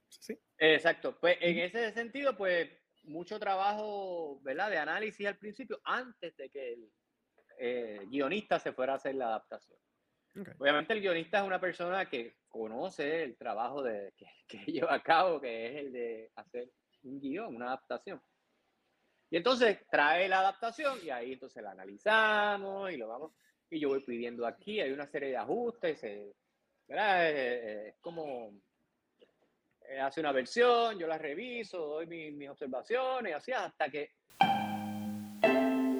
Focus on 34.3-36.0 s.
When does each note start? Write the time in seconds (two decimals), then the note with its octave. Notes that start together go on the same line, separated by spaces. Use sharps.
34.41 G#2 F3 G5
35.44 C4 G4 A4 E5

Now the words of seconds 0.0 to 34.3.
Sí. Exacto. Pues en ese sentido, pues mucho trabajo, ¿verdad? De análisis al principio, antes de que el eh, guionista se fuera a hacer la adaptación. Obviamente el guionista es una persona que conoce el trabajo de, que, que lleva a cabo, que es el de hacer un guion, una adaptación. Y entonces trae la adaptación y ahí entonces la analizamos y lo vamos. Y yo voy pidiendo aquí, hay una serie de ajustes, ¿verdad? Es, como eh, hace una versión, yo la reviso, doy mis observaciones, así hasta que